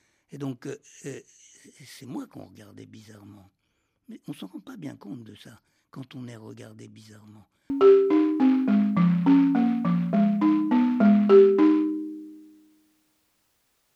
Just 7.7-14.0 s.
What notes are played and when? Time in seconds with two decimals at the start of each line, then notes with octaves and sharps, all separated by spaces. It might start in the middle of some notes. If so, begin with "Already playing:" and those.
Already playing: C#4
7.81 G4
8.10 D#4
8.40 C4
8.68 G#3
8.97 F3
9.26 C#4
9.55 A#3
9.85 F3
10.13 G#3
10.41 D#4
10.71 B3
11.00 G#3
11.29 G4
11.59 D#4